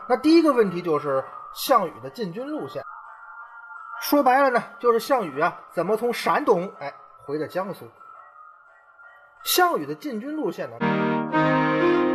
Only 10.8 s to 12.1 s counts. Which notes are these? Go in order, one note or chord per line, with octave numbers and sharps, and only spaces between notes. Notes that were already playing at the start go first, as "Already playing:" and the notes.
Already playing: D#3 G3 A#3
D#3 C4 D#4
F4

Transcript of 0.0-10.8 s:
那第一个问题就是项羽的进军路线。说白了呢，就是项羽啊，怎么从山东哎回的江苏？项羽的进军路线呢？